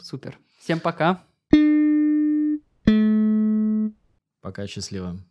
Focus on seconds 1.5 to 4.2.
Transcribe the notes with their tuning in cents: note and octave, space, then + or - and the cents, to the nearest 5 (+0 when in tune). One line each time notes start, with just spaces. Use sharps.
D4 +45
A3 -35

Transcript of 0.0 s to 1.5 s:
Супер. Всем пока.